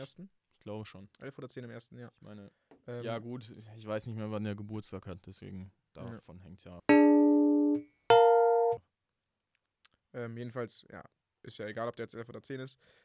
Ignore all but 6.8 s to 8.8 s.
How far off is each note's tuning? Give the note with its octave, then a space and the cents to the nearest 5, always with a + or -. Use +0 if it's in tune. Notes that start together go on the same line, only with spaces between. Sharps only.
D4 +0 G#4 +0 D5 +0
A#4 +0 F5 +0 A5 +25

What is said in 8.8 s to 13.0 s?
ab. Ähm, jedenfalls, ja, ist ja egal, ob der jetzt 11 oder 10 ist.